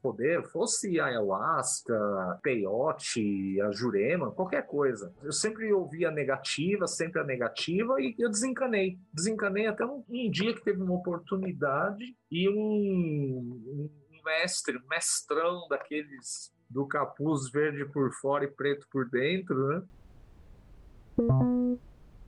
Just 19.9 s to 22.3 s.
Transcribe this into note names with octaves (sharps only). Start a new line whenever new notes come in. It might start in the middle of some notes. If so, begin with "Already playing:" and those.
A#3
C3
B3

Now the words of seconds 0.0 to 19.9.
poder, fosse a ayahuasca, peyote, a jurema, qualquer coisa. Eu sempre ouvia negativa, sempre a negativa, e eu desencanei. Desencanei até um, um dia que teve uma oportunidade e um, um mestre, um mestrão daqueles do capuz verde por fora e preto por dentro, né?